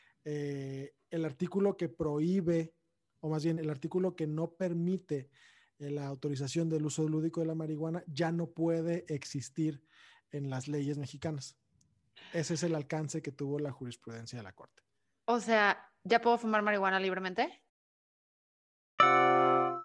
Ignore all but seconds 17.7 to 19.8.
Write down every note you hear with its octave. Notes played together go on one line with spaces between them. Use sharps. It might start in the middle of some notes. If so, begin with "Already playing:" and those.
C3 F4 D5 F#5 E6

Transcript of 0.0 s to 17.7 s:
eh, el artículo que prohíbe, o más bien el artículo que no permite la autorización del uso lúdico de la marihuana ya no puede existir en las leyes mexicanas. Ese es el alcance que tuvo la jurisprudencia de la Corte. O sea, ¿ya puedo fumar marihuana libremente?